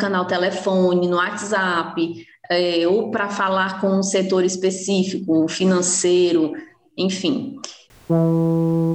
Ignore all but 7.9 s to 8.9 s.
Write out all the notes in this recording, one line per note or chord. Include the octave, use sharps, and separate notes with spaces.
E3